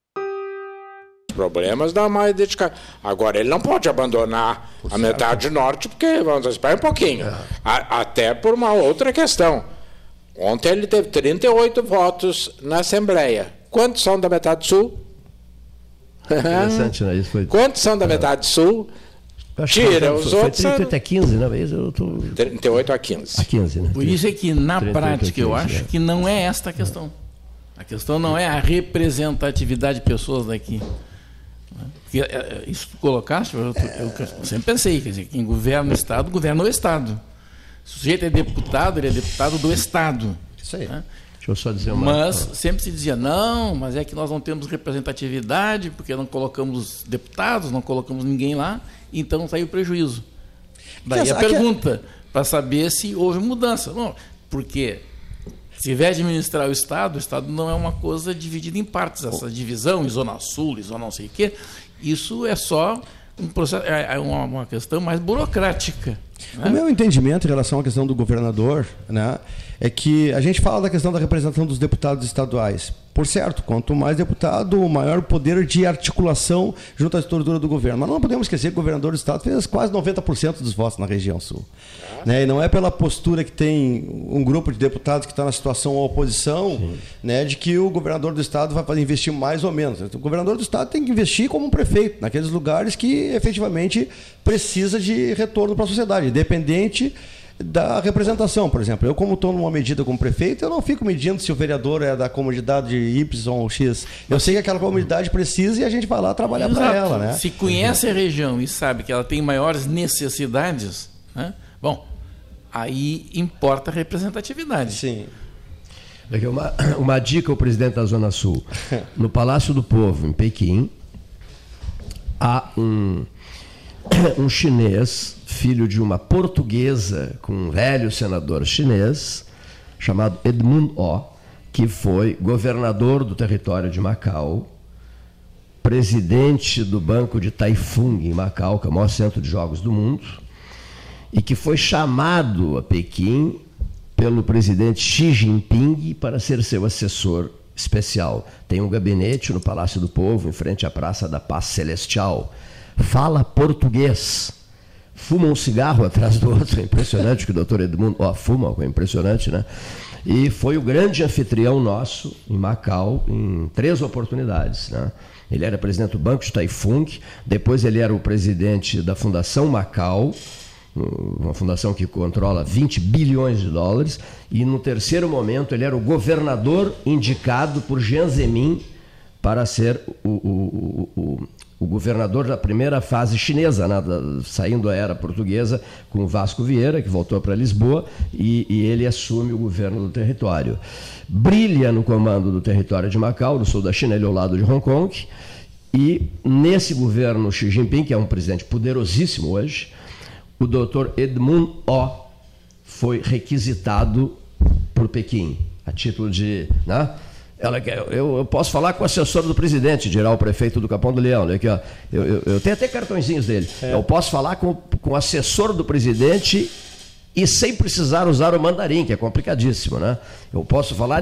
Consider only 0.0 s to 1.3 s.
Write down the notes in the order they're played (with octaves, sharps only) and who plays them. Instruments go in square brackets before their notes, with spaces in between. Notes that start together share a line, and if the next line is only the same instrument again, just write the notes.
[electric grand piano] G4 D#6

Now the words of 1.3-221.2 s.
problemas, dar mais dedicação. Agora, ele não pode abandonar a certo. metade norte, porque, vamos esperar um pouquinho, é. a, até por uma outra questão. Ontem ele teve 38 votos na Assembleia. Quantos são da metade sul? Interessante, né? Isso foi... Quantos são da metade sul? Tira os foi, outros. Foi 38 a 15, né? Eu tô... 38 a 15. A 15, né? Por isso é que, na prática, 15, eu acho é. que não é esta a questão. A questão não é a representatividade de pessoas daqui. Porque é, é, isso que colocaste, eu, eu, sempre pensei, quer dizer, quem governa o Estado, governa o Estado. Se o sujeito é deputado, ele é deputado do Estado. Isso aí. Né? Deixa eu só dizer uma Mas sempre se dizia, não, mas é que nós não temos representatividade, porque não colocamos deputados, não colocamos ninguém lá, então saiu prejuízo. Daí a pergunta, para saber se houve mudança. Não, porque se vier administrar o Estado, o Estado não é uma coisa dividida em partes. Essa divisão em Zona Sul, em Zona não sei o quê, isso é só um processo, é, é uma, uma questão mais burocrática. Né? O meu entendimento em relação à questão do governador né, é que a gente fala da questão da representação dos deputados estaduais. Por certo, quanto mais deputado, maior poder de articulação junto à estrutura do governo. Mas não podemos esquecer que o governador do estado fez quase 90% dos votos na região sul. Né? E não é pela postura que tem um grupo de deputados que está na situação oposição, né, de que o governador do estado vai investir mais ou menos. O governador do estado tem que investir como um prefeito, naqueles lugares que efetivamente precisa de retorno para a sociedade, independente da representação, por exemplo. Eu, como estou numa medida como prefeito, eu não fico medindo se o vereador é da comunidade Y ou X. Eu sei que aquela comunidade precisa e a gente vai lá trabalhar para ela. Né? Se conhece a região e sabe que ela tem maiores necessidades, né? bom, aí importa a representatividade. Sim. Uma, uma dica ao presidente da Zona Sul. No Palácio do Povo, em Pequim, há um, um chinês filho de uma portuguesa com um velho senador chinês, chamado Edmund O, que foi governador do território de Macau, presidente do Banco de Taifung em Macau, que é o maior centro de jogos do mundo, e que foi chamado a Pequim pelo presidente Xi Jinping para ser seu assessor especial. Tem um gabinete no Palácio do Povo, em frente à Praça da Paz Celestial. Fala português fuma um cigarro atrás do outro, é impressionante que o doutor Edmundo, ó, fuma, é impressionante, né? E foi o grande anfitrião nosso em Macau em três oportunidades, né? Ele era presidente do Banco de Taifung, depois ele era o presidente da Fundação Macau, uma fundação que controla 20 bilhões de dólares, e no terceiro momento ele era o governador indicado por Jiang Zemin para ser o, o, o, o governador da primeira fase chinesa, né, saindo da era portuguesa, com Vasco Vieira, que voltou para Lisboa, e, e, ele assume o governo do território. Brilha no comando do território de Macau, no sul da China, ele ao lado de Hong Kong, e nesse governo Xi Jinping, que é um presidente poderosíssimo hoje, o doutor Edmund O foi requisitado por Pequim, a título de. Né, ela, eu, eu, posso falar com o assessor do presidente, dirá o prefeito do Capão do Leão. Né, que, ó, eu, eu, eu, tenho até cartõezinhos dele. É. Eu posso falar com, com o assessor do presidente e sem precisar usar o mandarim, que é complicadíssimo. Né? Eu posso falar